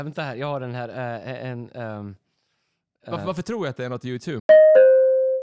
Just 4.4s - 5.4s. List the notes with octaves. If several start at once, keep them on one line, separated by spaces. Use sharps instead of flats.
D#5
C5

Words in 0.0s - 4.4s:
Vänta här, jag har den här. eh, en, ehm, eh, Varför, varför tror jag att det är något YouTube?